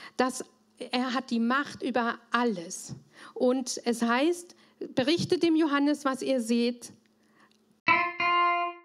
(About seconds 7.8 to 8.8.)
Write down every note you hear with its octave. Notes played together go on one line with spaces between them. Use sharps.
E4
F4
F4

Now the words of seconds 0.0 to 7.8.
das, er hat die Macht über alles. Und es heißt, berichtet dem Johannes, was ihr seht,